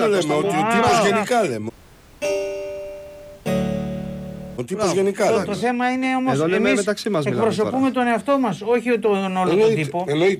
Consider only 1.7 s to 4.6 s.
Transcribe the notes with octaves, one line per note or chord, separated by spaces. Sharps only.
D4 D#4 G4
D2 A2 F#3 D#5 D#6